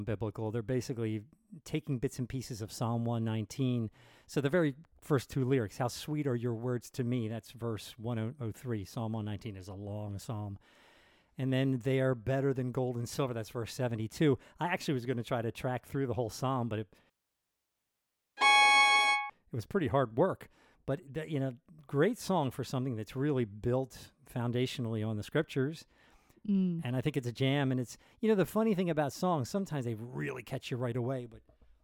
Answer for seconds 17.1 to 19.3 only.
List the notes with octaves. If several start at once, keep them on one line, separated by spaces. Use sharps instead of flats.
G#5 C#6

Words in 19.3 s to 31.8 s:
it was pretty hard work. But, the, you know, great song for something that's really built foundationally on the scriptures Mm. and I think it's a jam. And it's you know the funny thing about songs, sometimes they really catch you right away, but